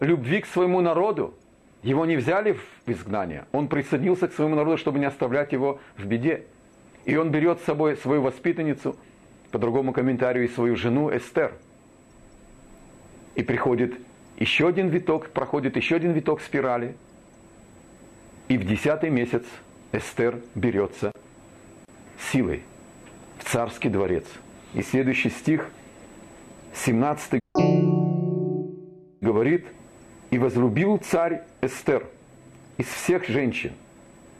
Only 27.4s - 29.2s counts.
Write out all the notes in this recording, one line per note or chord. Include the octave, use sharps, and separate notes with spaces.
D3 F3 D4 D#4 F#4